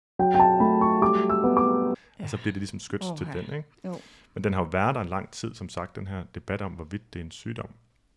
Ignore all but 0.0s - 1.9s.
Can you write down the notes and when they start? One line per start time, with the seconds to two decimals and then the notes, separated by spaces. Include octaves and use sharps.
0.19 F#3 G5
0.35 G5
0.40 A5
0.60 A3 B5
0.81 C#6
1.01 G3 D6
1.29 E6
1.44 B3
1.57 D6